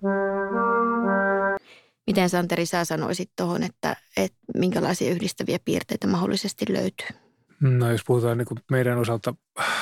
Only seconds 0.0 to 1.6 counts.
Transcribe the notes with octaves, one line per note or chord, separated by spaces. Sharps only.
G3
A#3
G3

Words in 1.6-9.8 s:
Miten Santeri sä sanoisit tuohon, että, että minkälaisia yhdistäviä piirteitä mahdollisesti löytyy? No jos puhutaan niin kuin meidän osalta,